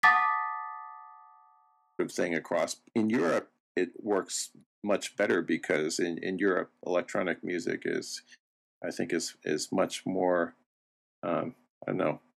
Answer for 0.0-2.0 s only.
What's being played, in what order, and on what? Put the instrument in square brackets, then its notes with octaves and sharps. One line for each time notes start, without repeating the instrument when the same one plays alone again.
[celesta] F#5 A5 D6 D#6 A6 B6